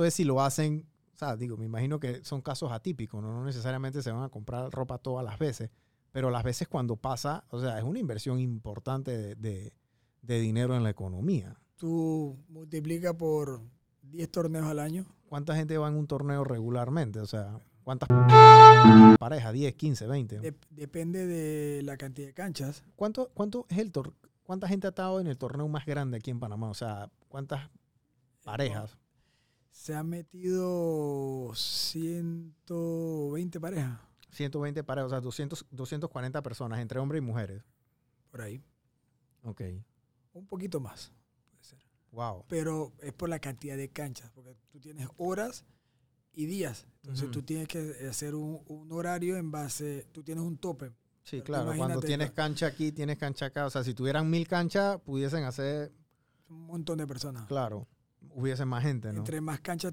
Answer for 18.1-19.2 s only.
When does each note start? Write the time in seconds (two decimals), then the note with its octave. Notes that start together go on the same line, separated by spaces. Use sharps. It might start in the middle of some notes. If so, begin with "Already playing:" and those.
Already playing: B2
18.31 A4
18.84 A2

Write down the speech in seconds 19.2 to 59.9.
parejas? ¿10, 15, 20? Dep- depende de la cantidad de canchas. ¿Cuánto, cuánto es el tor- ¿Cuánta gente ha estado en el torneo más grande aquí en Panamá? O sea, ¿cuántas parejas? Se han metido 120 parejas 120 parejas, o sea, 200, 240 personas, entre hombres y mujeres. por ahí. Ok. Un poquito más. Wow. Pero es por la cantidad de canchas, porque tú tienes horas y días. Entonces Ujú. tú tienes que hacer un, un horario en base, tú tienes un tope. Sí, Pero claro. Cuando tienes cancha aquí, tienes cancha acá. O sea, si tuvieran mil canchas, pudiesen hacer, Un montón de personas. claro, hubiese más gente, ¿no? Entre más canchas